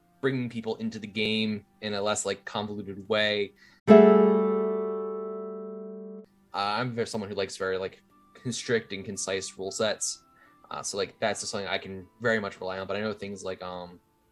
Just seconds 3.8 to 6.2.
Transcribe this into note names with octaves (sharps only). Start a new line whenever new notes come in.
G3 A3 F#4 G#4 E5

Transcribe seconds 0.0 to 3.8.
bringing people into the game in a less like convoluted way.